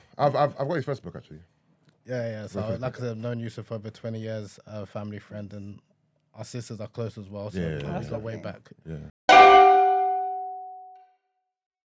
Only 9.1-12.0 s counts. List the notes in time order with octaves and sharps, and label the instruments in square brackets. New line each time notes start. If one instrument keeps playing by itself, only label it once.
[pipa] G4 F5 F#5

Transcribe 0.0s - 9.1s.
I've, I've I've got his first book actually. Yeah, yeah. So, Reference. like I said, I've known Yusuf for over 20 years, a family friend, and our sisters are close as well. So, Yeah, we yeah, go yeah. way back. Yeah.